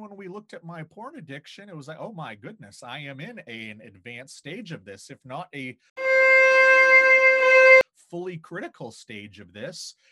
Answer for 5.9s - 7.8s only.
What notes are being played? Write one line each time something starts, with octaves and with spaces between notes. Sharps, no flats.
C5
C5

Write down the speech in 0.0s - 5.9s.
when we looked at my porn addiction, it was like, oh my goodness, I am in a, an advanced stage of this, if not a